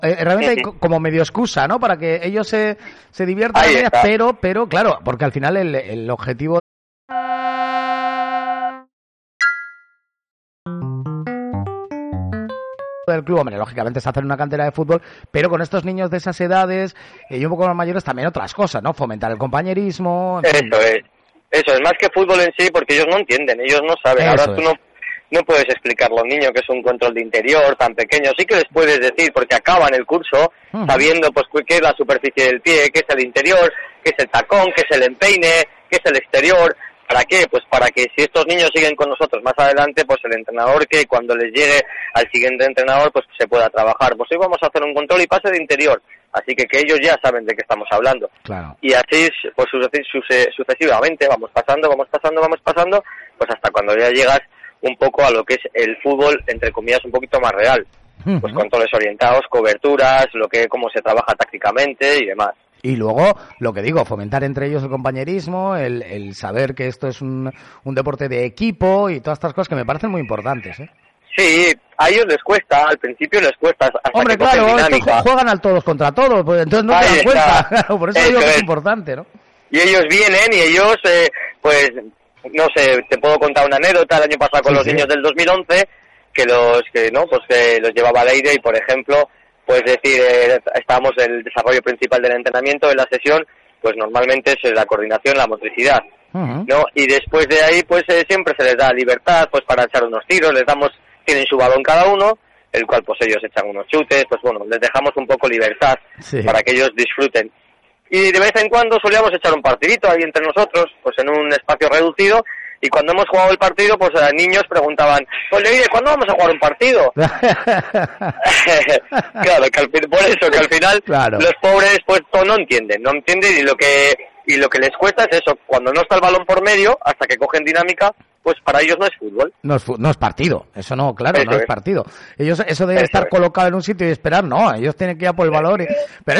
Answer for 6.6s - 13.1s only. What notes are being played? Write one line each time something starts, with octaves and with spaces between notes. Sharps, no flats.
C4 F#5
F6 G#6 B6
F3
C3
D#3
B3
G2
G4
D4
F#2
A3
C5
C#5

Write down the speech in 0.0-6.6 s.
eh, realmente como medio excusa, ¿no? Para que ellos se, se diviertan, pero, pero claro, porque al final el, el, objetivo